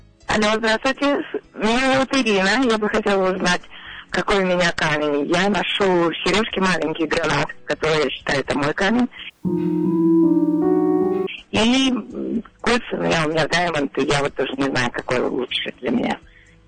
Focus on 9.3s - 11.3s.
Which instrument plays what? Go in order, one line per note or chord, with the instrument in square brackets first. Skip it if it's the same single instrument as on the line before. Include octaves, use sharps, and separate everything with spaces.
[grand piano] F3 [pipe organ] D#4
[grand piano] F3 [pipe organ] E4
[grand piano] D4 [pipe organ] D#4
[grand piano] F#4
G3